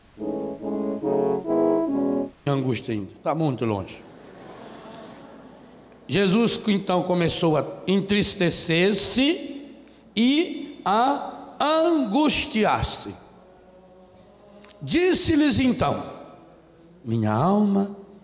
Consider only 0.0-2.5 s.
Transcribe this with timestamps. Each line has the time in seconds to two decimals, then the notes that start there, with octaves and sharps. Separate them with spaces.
0.17 A2 E3 G#3 C#4 D#4
0.59 A2 G#3 C#4 D#4
1.01 C#3 F#3 A3 D#4
1.44 G#2 D#3 G#3 B3 E4
1.86 E2 B2 G#3 C#4